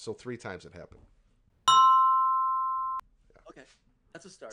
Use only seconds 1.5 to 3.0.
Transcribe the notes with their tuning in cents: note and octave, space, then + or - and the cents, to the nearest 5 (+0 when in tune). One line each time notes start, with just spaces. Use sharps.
C6 +0 E6 +5